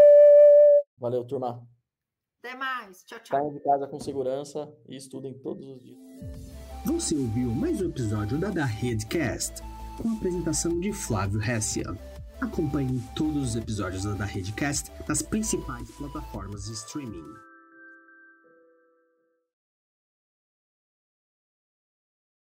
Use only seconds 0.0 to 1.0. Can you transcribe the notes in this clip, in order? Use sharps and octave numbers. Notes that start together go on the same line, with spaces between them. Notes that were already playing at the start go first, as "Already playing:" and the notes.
Already playing: D5